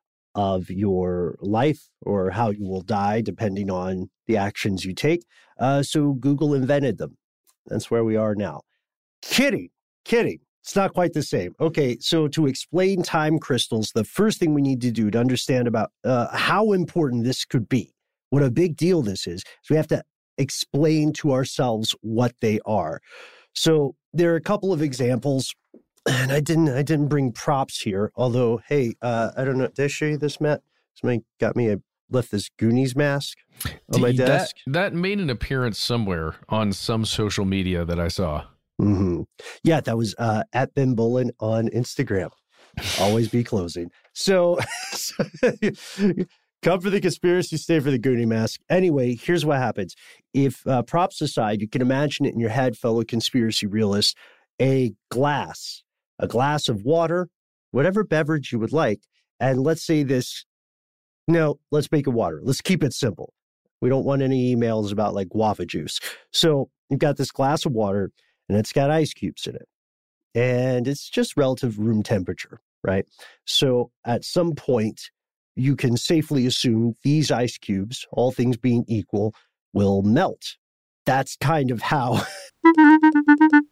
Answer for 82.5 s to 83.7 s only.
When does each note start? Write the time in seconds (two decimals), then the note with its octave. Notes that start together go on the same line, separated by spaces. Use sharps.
82.65 E4
82.77 D#4
82.84 D4
82.90 D#4
83.03 D#4
83.14 D4
83.28 D4
83.41 D#4
83.52 D4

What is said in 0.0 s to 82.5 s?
of your life or how you will die, depending on the actions you take. Uh, so Google invented them. That's where we are now. Kidding, kidding. It's not quite the same. Okay, so to explain time crystals, the first thing we need to do to understand about uh, how important this could be, what a big deal this is, is we have to explain to ourselves what they are. So there are a couple of examples, and I didn't I didn't bring props here. Although, hey, uh, I don't know. Did I show you this, Matt? Somebody got me. I left this Goonies mask on my desk. That, that made an appearance somewhere on some social media that I saw. Mm-hmm. Yeah, that was uh, at Ben Bowlin on Instagram. Always be closing. So, come for the conspiracy, stay for the Goonie mask. Anyway, here's what happens. If uh, props aside, you can imagine it in your head, fellow conspiracy realists, a glass, a glass of water, whatever beverage you would like. And let's say this, no, let's make it water. Let's keep it simple. We don't want any emails about like guava juice. So you've got this glass of water and it's got ice cubes in it. And it's just relative room temperature, right? So at some point, you can safely assume these ice cubes, all things being equal, will melt. That's kind of how,